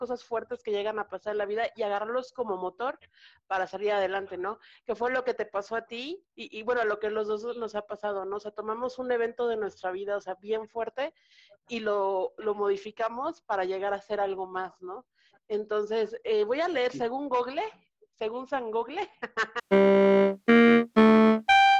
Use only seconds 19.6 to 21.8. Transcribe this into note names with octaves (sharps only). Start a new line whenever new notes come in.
G3
A#3
A3
G5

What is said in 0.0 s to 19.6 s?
cosas fuertes que llegan a pasar en la vida y agarrarlos como motor para salir adelante, ¿no? Que fue lo que te pasó a ti y, y bueno, lo que los dos nos ha pasado, ¿no? O sea, tomamos un evento de nuestra vida, o sea, bien fuerte y lo, lo modificamos para llegar a ser algo más, ¿no? Entonces, eh, voy a leer según Google según San Google,